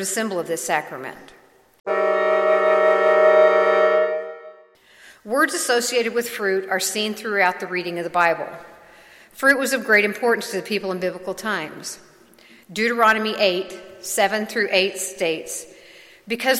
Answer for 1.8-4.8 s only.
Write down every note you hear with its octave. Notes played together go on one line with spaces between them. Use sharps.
G3 D#4 F#4 A4 A#4 D#5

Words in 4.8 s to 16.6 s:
Words associated with fruit are seen throughout the reading of the Bible. Fruit was of great importance to the people in biblical times. Deuteronomy 8, 7 through 8 states, Because